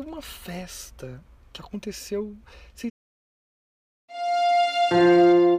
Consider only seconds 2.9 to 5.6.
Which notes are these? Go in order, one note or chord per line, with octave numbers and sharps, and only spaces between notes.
F5
F3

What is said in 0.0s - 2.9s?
uma festa que aconteceu, se,